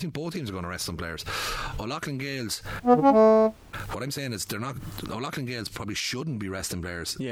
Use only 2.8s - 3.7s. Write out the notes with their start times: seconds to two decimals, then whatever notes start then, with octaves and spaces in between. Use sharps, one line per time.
2.86 B3
2.94 D#3
3.02 C#4
3.10 A3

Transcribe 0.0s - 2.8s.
I think both teams are going to rest some players. O'Loughlin Gaels.